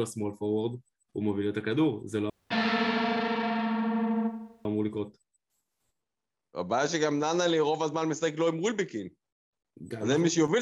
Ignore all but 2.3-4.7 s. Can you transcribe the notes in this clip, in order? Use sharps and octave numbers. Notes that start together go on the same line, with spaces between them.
A3 A#3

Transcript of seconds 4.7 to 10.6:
אמור לקרות. הבעיה שגם ננלי רוב הזמן משחק לא עם רולביקין, אז אין מי שיוביל